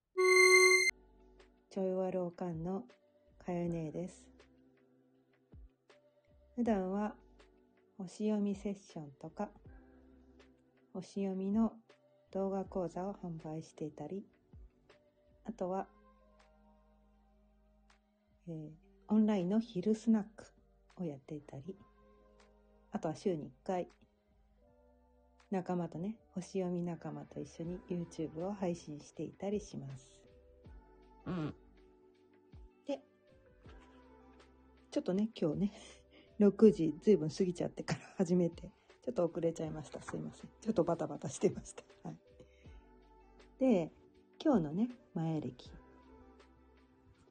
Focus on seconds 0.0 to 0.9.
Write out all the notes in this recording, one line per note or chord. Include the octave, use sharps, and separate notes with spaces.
F#4 C7